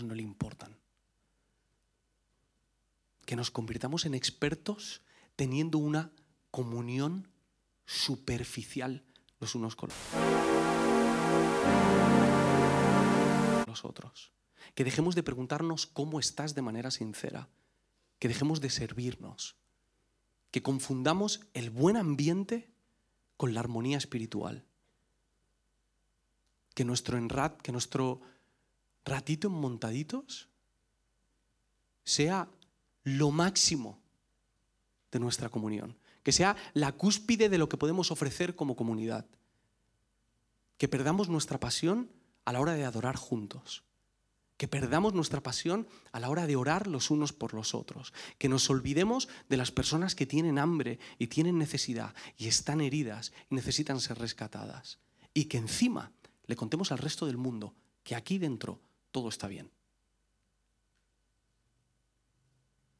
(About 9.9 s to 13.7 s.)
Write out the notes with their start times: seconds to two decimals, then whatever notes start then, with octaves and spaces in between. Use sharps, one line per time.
10.11 E3 A#3 C#4 G4
11.61 F2 C#3 G3 A#3 D4
13.12 D3 G3 A#3 D4